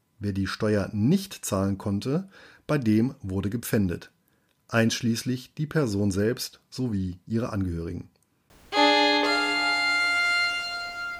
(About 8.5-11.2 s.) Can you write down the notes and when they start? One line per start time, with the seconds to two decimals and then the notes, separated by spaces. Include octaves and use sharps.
8.72 D4 G#4
9.26 F5